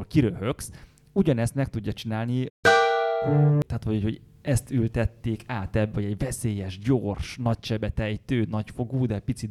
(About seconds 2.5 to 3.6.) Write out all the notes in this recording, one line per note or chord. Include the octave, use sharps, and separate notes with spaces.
A#4 E5 G5 D6 F#6 G6
D3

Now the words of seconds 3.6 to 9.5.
tehát hogy, hogy ezt ültették át ebbe, hogy egy veszélyes, gyors, nagy sebetejtő, nagyfogú, de picit